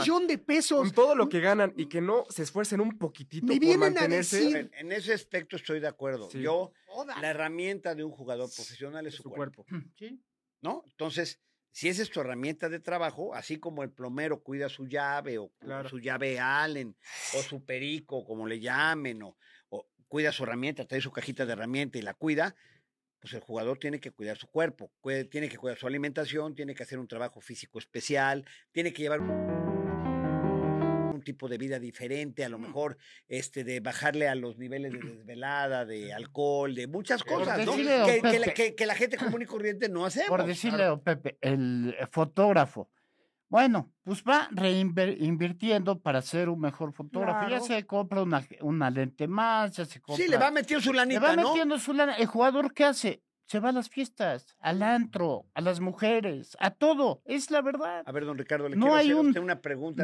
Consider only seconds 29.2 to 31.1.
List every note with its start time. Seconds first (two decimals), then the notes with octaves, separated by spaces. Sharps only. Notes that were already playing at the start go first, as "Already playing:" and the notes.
Already playing: F#2 A3
29.29 D#4
29.48 E3
29.67 G3
29.87 E2
30.05 C4
30.24 D#3
30.44 G3
30.63 D#3
30.81 E4